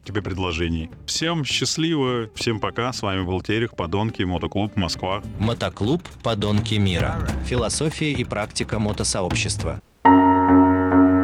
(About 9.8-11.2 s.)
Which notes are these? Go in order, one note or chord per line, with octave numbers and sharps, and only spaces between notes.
F#2 A#5
F#2
F#2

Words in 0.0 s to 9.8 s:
тебе предложений. Всем счастливо. Всем пока, с вами был Терех, Подонки, Мотоклуб, Москва. Мотоклуб «Подонки мира». Философия и практика мотосообщества.